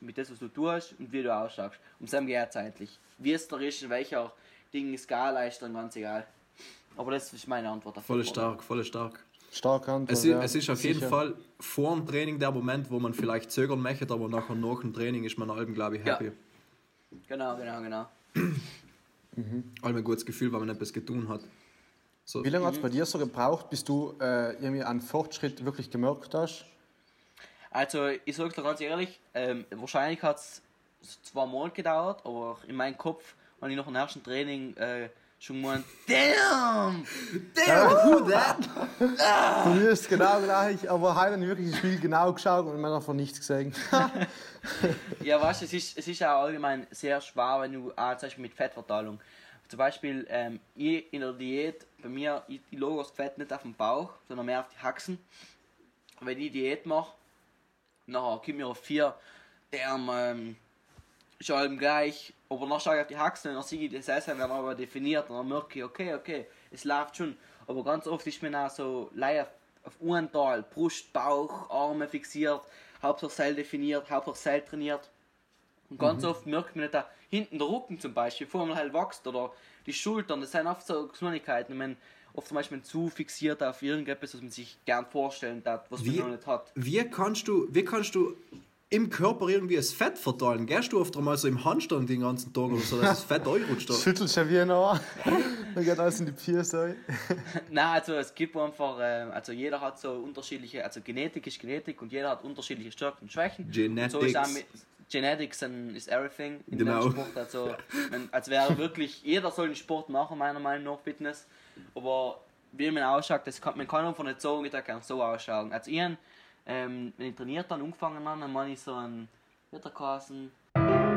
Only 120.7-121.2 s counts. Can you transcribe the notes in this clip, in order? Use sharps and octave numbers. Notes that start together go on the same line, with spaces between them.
C#2 E4
G4
F4
G#3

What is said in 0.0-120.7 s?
mit dem, was du tust und wie du ausschaust. Und Sam geht zeitlich. Wie es da ist, in welcher Ding Skala ist dann ganz egal. Aber das ist meine Antwort auf die Voll stark, voll stark. Stark Antwort, Es ist, ja, es ist auf jeden sicher. Fall vor dem Training der Moment, wo man vielleicht zögern möchte, aber nachher nach dem Training ist man allem, glaube ich, Ja. Genau, genau, genau. Allem ein gutes Gefühl, weil man etwas getan hat. So, Wie lange hat es bei dir so gebraucht, bis du äh, irgendwie einen Fortschritt wirklich gemerkt hast? Also, ich sage dir ganz ehrlich, ähm, wahrscheinlich hat es zwei Monate gedauert, aber in meinem Kopf habe ich nach dem ersten Training äh, schon gemeint, damn! Damn, who that? Bei mir ist es genau gleich, aber heute habe ich wirklich das Spiel genau geschaut und mir davon nichts gesehen. Ja, weißt du, es ist, es ist auch allgemein sehr schwer, wenn du, ah, zum Beispiel mit Fettverteilung. Zum Beispiel, ähm, ich in der Diät, bei mir, ich, ich lege das Fett nicht auf den Bauch, sondern mehr auf die Haxen. Wenn ich Diät mache, nachher kommen mir auf vier, der ähm, ist allem gleich, aber dann schaue ich auf die Haxen und dann sehe ich das Essen werden aber definiert und dann merke ich, okay, okay, es läuft schon. Aber ganz oft ist mir auch so leicht auf, einen Teil, Brust, Bauch, Arme fixiert, Hauptsache Seil definiert, Hauptsache Seil trainiert. Und ganz oft merkt man nicht, da hinten der Rücken zum Beispiel, vor man halt wächst oder die Schultern, das sind oft so Kleinigkeiten. Ich meine, oft zum Beispiel zu fixiert auf irgendetwas, was man sich gern vorstellen darf, was Wie, man noch nicht hat. wie kannst du, wie kannst du im Körper irgendwie das Fett verteilen? Gehst du oft einmal so im Handstand den ganzen Tag oder so, dass das Fett einrutscht? Schüttelst du wie noch, dann geht alles in die Pierce. Nein, also es gibt einfach, ähm, also jeder hat so unterschiedliche, also Genetik ist Genetik und jeder hat unterschiedliche Stärken und Schwächen. Genetics. Und so ist auch mit, Genetics and is everything in Genau. dem Sport. Also, wenn, als wäre wirklich, jeder soll den Sport machen, meiner Meinung nach, Fitness. Aber wie man ausschaut, das kann, man kann einfach nicht sagen, der kann so ausschauen. Also ich, ähm, wenn ich trainiert dann angefangen habe, dann meine ich so ein, wie hat der geheißen?